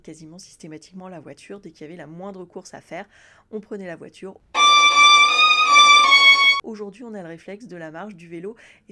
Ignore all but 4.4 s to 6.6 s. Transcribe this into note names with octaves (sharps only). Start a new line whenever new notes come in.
D6
D6
D#6
D6
C#6